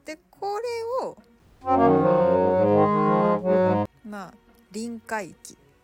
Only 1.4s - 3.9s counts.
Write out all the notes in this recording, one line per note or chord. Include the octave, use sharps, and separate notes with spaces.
F#2 C4
A#3
D#3
F#3
F3 F#3
F#2
G#2
G#2
D#3 G#3
D#3
F3
G#2
G#2 F#3
G#2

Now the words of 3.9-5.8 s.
まあ臨界期